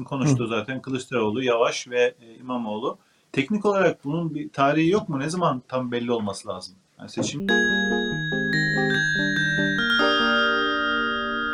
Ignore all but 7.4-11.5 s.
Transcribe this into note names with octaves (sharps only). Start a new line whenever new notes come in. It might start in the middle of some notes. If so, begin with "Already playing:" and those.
Already playing: G3
A#3 F4 G#4 G#6
G3
A#3 F4 G#4
D#3
G#3 C4 G4
D#3 A#6
G#3 C4 G4
G6
D#3 G#6
G3 D4
D#3 G6
G3 D4
A#3 F6
F6
D4 G4 A#4 D5 D#6
A#3